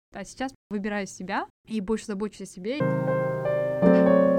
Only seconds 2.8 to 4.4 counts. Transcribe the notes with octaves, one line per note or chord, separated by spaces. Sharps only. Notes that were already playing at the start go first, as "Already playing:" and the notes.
Already playing: C3 D#3 F#3 A#4 C5
C5
D5
F#3 A3 C4 D5
C#5